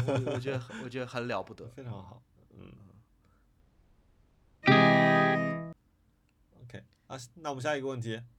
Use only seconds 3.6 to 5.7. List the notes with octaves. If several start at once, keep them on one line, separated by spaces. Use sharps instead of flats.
C3 E3 G#3 G4 G#4 D#5